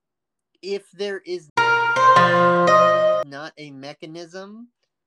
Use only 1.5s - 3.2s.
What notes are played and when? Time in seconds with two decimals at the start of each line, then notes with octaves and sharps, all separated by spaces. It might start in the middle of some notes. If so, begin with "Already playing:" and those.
1.57 A#4
1.96 C5
2.16 F3
2.67 D#5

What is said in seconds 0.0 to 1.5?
if there is